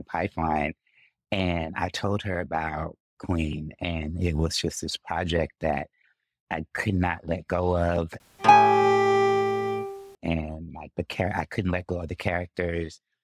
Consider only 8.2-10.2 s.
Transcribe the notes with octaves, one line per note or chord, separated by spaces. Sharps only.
A2 G4 G#5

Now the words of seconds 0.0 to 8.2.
the pipeline. And I told her about Queen. And it was just this project that I could not let go of.